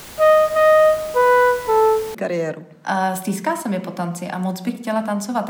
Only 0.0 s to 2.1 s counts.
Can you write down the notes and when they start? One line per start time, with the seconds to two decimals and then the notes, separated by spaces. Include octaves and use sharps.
0.20 D#5
0.56 D#5
1.16 B4
1.68 A4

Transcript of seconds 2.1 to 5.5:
kariéru? Stýská se mi po tanci a moc bych chtěla tancovat,